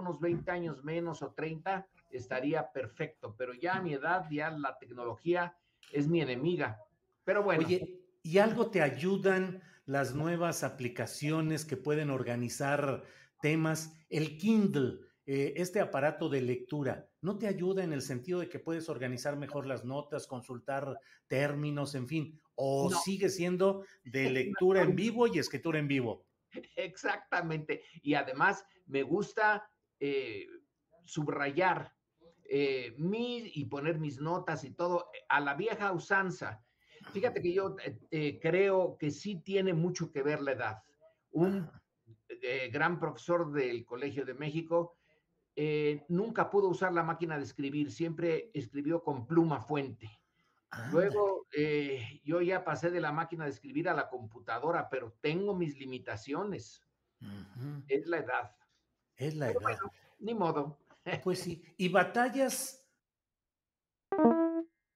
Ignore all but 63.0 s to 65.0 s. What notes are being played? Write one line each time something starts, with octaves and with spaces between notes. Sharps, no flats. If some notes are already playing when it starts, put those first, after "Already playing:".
G4
D#4
A#3
E4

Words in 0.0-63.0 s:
unos 20 años menos o 30, estaría perfecto, pero ya a mi edad, ya la tecnología es mi enemiga. Pero bueno, Oye, ¿y algo te ayudan las nuevas aplicaciones que pueden organizar temas? El Kindle, eh, este aparato de lectura, ¿no te ayuda en el sentido de que puedes organizar mejor las notas, consultar términos, en fin? ¿O No. sigue siendo de lectura en vivo y escritura en vivo? Exactamente. Y además me gusta eh, subrayar eh, mi y poner mis notas y todo eh, a la vieja usanza. Fíjate que yo eh, eh, creo que sí tiene mucho que ver la edad. Un eh, gran profesor del Colegio de México nunca pudo usar la máquina de escribir, siempre escribió con pluma fuente. Luego, yo ya pasé de la máquina de escribir a la computadora, pero tengo mis limitaciones. Es la edad. Es la Pero edad. bueno, ni modo. Pues sí. ¿Y batallas,